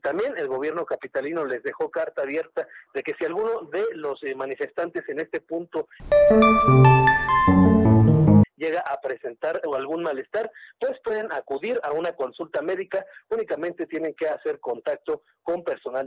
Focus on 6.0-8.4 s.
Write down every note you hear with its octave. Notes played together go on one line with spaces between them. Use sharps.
D5
A3
D6
C3
A5
A6
C6
F#2
A3
A2
D#3
G#2